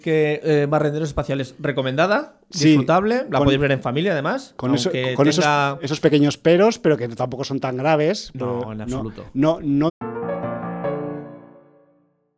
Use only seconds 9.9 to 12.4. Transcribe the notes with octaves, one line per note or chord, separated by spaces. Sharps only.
A#2 A4
A#4
A#1
C#5
A#2 D5
A#1
D3 C#5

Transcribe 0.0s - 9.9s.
que eh, Barrenderos Espaciales, recomendada, Sí, disfrutable, la con- podéis ver en familia además. Con, eso- aunque con esos, tenga- esos pequeños peros, pero que tampoco son tan graves. No, en absoluto. No, no